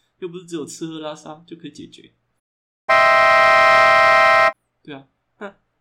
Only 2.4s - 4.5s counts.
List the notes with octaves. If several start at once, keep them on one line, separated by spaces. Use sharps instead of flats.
D#5 E5 G5 C6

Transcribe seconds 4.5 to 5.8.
对啊，那